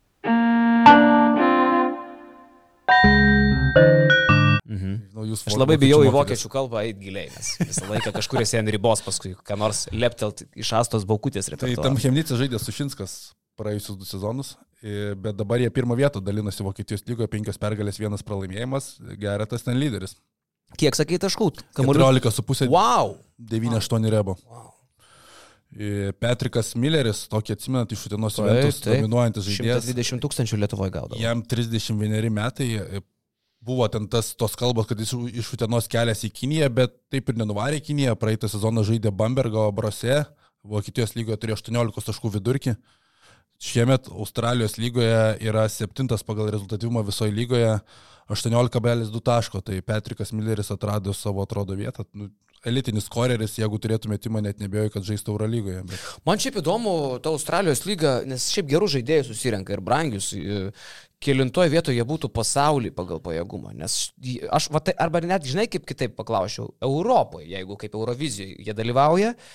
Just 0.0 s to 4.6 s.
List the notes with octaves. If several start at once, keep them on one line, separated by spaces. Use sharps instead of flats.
A#3
D4 A5
C4 F4
F#5 B5 G6 A#6
C#2 G#3
C#2 C3
D3 E3 C5 D#5
F#6
G#2 D3 D6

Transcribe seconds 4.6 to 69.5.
Mhm. Žinau, Aš labai bijau į vokiečių kalbą eiti giliai, nes visą laiką kažkur esi ant ribos, paskui ką nors leptelt iš astos baukutės Tai tam. Chemnice žaidė Sušinskas praėjusius du sezonus, bet dabar jie pirmą vietą dalinosi Vokietijos lygoje, penkios pergalės, vienas pralaimėjimas, Garetas ten lyderis. Kiek sakai taškų? Kamuolių. 14,5, Wow! 9,8 rebo. wow. I, Petrikas Milleris, tokį atsimenat iš Utenos Juventus, dominuojantis žaidėjas. 120 tūkstančių Lietuvoje gaudavo. Jam 31 metai, buvo ten tas tos kalbos, kad jis iš Utenos kelias į Kiniją, bet taip ir nenuvarė Kiniją. Praeitą sezoną žaidė Bambergo Brose, Vokietijos lygoje turėjo 18 taškų vidurkį. Šiemet Australijos lygoje yra septintas pagal rezultatyvumą visoje lygoje 18,2 taško, tai Petrikas Milleris atrado savo atrodo vietą. Nu, elitinis koreris, jeigu turėtų metimą, net nebejoju, kad žaistų Eurolygoje. Bet... Man šiaip įdomu, ta Australijos lyga, nes šiaip gerų žaidėjų susirenka ir brangius. e, Kilintoje vietoje būtų pasaulį pagal pajėgumą. Nes aš, va, tai, arba net, žinai, kaip kitaip paklausčiau, Europoje, jeigu kaip Eurovizijoje jie dalyvauja,